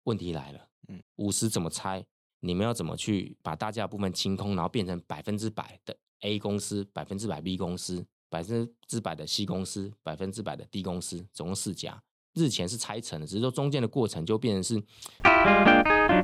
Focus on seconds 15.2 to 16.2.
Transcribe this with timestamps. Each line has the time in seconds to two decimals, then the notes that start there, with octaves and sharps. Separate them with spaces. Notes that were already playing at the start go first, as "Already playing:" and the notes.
15.25 E4 F4 G4
15.45 G3 G#3 F4
15.65 G#3 A#3 D4 F4 G5
15.85 D#4 G#4
16.09 F#3 D4 D#4 F4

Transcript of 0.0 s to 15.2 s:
问题来了，嗯，五十怎么拆？你们要怎么去把大家的部分清空，然后变成百分之百的 A 公司，百分之百 B 公司，百分之百的 C 公司，百分之百的 D 公司，总共四家。日前是拆成的，只是说中间的过程就变成是